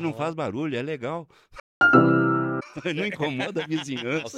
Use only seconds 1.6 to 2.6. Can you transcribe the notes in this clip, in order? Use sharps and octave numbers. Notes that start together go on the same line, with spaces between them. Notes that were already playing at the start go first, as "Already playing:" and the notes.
F6
C3 E3 G3 E6